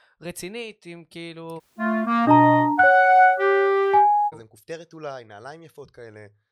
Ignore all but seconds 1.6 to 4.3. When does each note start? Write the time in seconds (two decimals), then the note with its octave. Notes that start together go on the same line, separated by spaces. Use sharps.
1.79 A3 F4
2.07 A#3
2.27 B2 D4 D#5 A5 A#5
2.79 C#5 F#5 F#6
3.40 G4
3.94 G#5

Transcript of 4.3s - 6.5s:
כזה מכופתרת אולי, נעליים יפות כאלה.